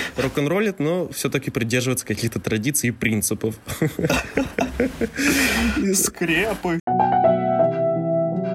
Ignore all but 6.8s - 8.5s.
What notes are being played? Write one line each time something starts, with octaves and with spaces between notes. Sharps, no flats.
B2 F#3 F#5
G5
F#5
B2 F#3 E5
C3 E3 E5
C3 E3
C3 F#3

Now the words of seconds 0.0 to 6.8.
рок-н-роллит, но все-таки придерживается каких-то традиций и принципов. И скрепы.